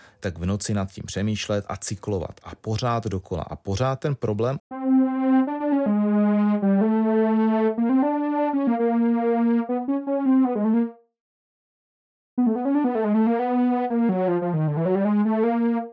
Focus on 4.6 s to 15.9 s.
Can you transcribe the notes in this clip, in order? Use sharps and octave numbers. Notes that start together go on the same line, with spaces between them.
C4
D4
D4
C#4
G#3
G3
A3
A#3
C4
D4
C#4
A#3
A#3
B3
C#4
C#4
C4
B3
G#3
A3
A#3
B3
A3
B3
C#4
D4
B3
A3
G#3
A3
A#3
B3
A#3
F#3
F3
F3
D#3
D3
E3
F#3
G3
G#3
A3
A#3